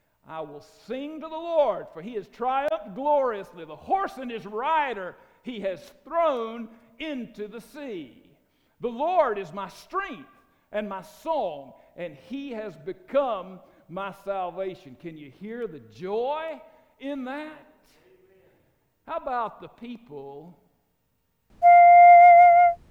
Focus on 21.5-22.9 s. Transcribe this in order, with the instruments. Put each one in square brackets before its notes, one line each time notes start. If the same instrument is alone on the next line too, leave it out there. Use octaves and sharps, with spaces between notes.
[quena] F5